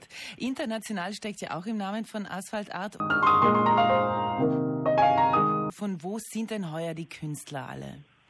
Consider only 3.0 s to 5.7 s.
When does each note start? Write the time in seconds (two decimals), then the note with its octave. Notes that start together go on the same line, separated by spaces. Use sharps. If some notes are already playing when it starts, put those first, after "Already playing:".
Already playing: D#3 G#3 D#6
3.10 F6
3.23 C6
3.26 D#6
3.42 A#2 G#3 C6
3.55 C6
3.66 A#5
3.77 F5
3.89 C5
4.38 C3 D#3 A#3
4.86 D#5
4.98 G#5
5.02 F5
5.17 A#5
5.33 D#3 G#3 D#6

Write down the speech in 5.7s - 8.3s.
Von wo sind denn heuer die Künstler alle?